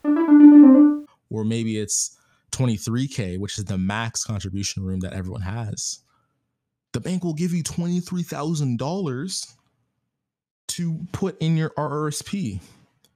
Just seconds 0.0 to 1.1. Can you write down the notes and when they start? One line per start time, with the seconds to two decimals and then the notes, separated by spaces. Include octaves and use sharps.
0.04 D4
0.16 E4
0.28 D4
0.40 D4
0.52 D4
0.63 C4
0.74 D4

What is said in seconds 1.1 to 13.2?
or maybe it's 23K, which is the max contribution room that everyone has, the bank will give you $23,000 to put in your RRSP.